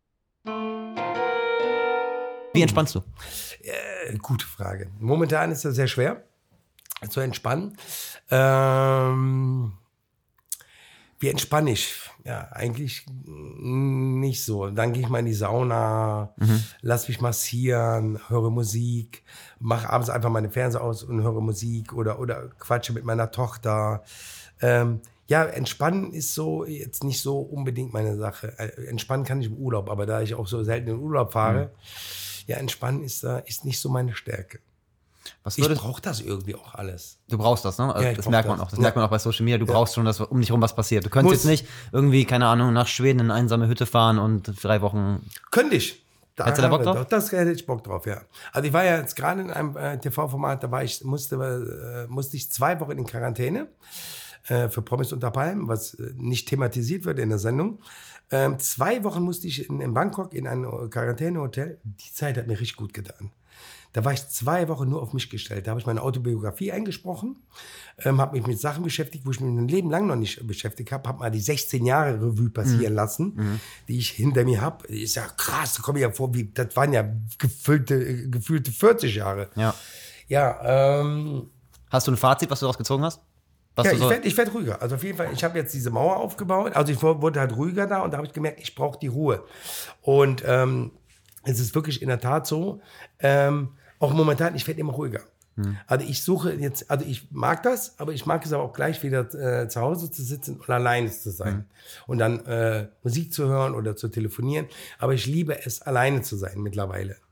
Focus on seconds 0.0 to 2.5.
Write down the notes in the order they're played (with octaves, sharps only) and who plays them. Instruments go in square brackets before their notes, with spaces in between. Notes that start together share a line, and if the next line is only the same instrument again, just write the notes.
[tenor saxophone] A3 [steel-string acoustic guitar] F4
[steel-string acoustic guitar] D#3 F3 A3 [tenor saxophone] F4
[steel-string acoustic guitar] A#3 B4 F#5 [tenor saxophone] A#4
[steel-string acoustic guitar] B3 D4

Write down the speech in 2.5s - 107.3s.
Wie entspannst du? Äh, gute Frage. Momentan ist das sehr schwer zu entspannen. Ähm, wie entspanne ich? Ja, eigentlich nicht so. Dann gehe ich mal in die Sauna, lass mich massieren, höre Musik, mache abends einfach meine Fernseher aus und höre Musik oder, oder quatsche mit meiner Tochter. Ähm, ja, entspannen ist so jetzt nicht so unbedingt meine Sache. Äh, Entspannen kann ich im Urlaub, aber da ich auch so selten in Urlaub fahre, ja, entspannen ist, äh, ist nicht so meine Stärke. Was Ich brauche das irgendwie auch alles. du brauchst das, ne? Also Ja, das merkt man das. auch. Das Ja. merkt man auch bei Social Media. Du brauchst schon, dass um dich rum was passiert. Du könntest Muss. jetzt nicht irgendwie, keine Ahnung, nach Schweden in eine einsame Hütte fahren und drei Wochen. Könnte ich. Da Hättest du da Bock drauf? Doch, das hätte ich Bock drauf, ja. Also ich war ja jetzt gerade in einem äh, TV-Format, da war ich, musste, äh, musste ich zwei Wochen in Quarantäne äh, für Promis unter Palmen, was äh, nicht thematisiert wird in der Sendung. Ähm, zwei Wochen musste ich in, in Bangkok in ein Quarantänehotel. Die Zeit hat mir richtig gut getan. Da war ich zwei Wochen nur auf mich gestellt. Da habe ich meine Autobiografie eingesprochen, ähm, habe mich mit Sachen beschäftigt, wo ich mich mein Leben lang noch nicht beschäftigt habe, habe mal die 16 Jahre Revue passieren lassen, die ich hinter mir habe. Ist ja krass, da komme ich ja vor, wie, das waren ja gefüllte, äh, gefühlte 40 Jahre. Ja. Ja, ähm, Hast du ein Fazit, was du daraus gezogen hast? Was ja, ich werde ich werd ruhiger. Also auf jeden Fall, ich habe jetzt diese Mauer aufgebaut. Also ich wurde halt ruhiger da und da habe ich gemerkt, ich brauche die Ruhe. Und ähm, es ist wirklich in der Tat so, ähm, auch momentan, ich werde immer ruhiger. Also ich suche jetzt, also ich mag das, aber ich mag es aber auch gleich wieder äh, zu Hause zu sitzen und alleine zu sein. Und dann äh, Musik zu hören oder zu telefonieren. Aber ich liebe es, alleine zu sein mittlerweile.